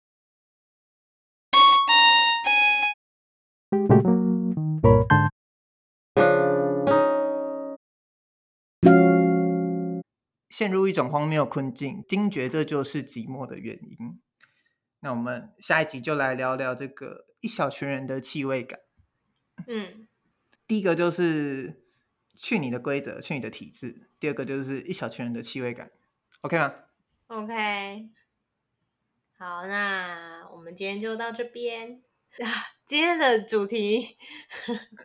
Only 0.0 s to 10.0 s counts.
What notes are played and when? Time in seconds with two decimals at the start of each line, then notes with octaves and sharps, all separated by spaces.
1.53 C#6
1.88 A#5
2.45 G#5
3.72 G#3 G4
3.89 A#2 C#3 G#3 A3 F#4 G4
4.05 F#3 A#3
4.57 D#3
4.83 C2 G2 A#2 A#4 C#5 B5
5.10 G#2 D3 A5 C6 G6
6.17 C#3 F3 D4
6.87 C#4 D#4
8.83 F3 G#3 C#4 F#4 F5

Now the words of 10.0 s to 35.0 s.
陷入一种荒谬困境，惊觉这就是寂寞的原因。那我们下一集就来聊聊这个一小群人的气味感。嗯，第一个就是去你的规则，去你的体制；第二个就是一小群人的气味感。OK 吗？OK，好，那我们今天就到这边。啊，今天的主题，